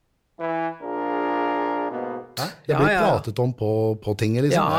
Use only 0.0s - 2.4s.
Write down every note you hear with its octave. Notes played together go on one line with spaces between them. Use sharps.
E3
A#1 D4 F4 G#4 A#4
G#2 B2 A#3 B3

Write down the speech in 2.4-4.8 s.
Hæ? Det blir ja, pratet om på, på tinget, liksom.